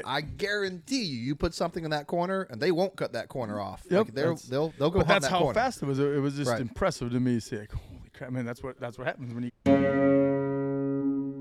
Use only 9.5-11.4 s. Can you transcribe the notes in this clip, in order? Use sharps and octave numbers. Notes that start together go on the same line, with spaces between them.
C#3 C#4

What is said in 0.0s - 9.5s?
I guarantee you, you put something in that corner, and they won't cut that corner mm-hmm. off. Yep, Like they'll they'll they'll go but that's that how corner. fast it was. It was just Right. impressive to me see like, holy crap, man, that's what that's what happens when you